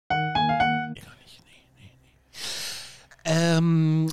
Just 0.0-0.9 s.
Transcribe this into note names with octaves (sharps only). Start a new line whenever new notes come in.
D#3 F#5
A#3 G#5
F5
A#3 F#5